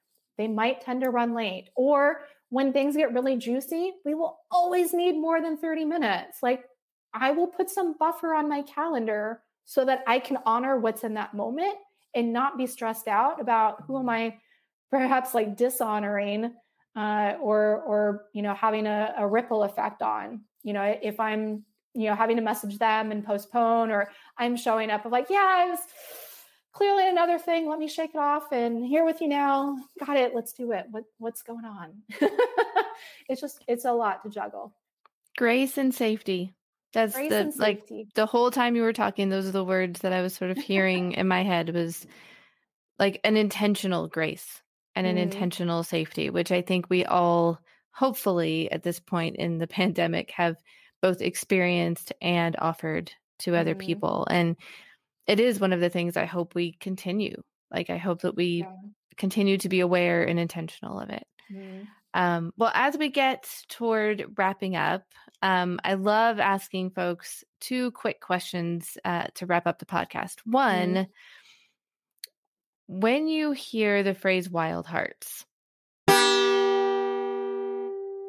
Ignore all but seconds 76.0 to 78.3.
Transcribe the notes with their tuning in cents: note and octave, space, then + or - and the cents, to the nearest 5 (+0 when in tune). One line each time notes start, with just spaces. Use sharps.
B3 -40 G4 +0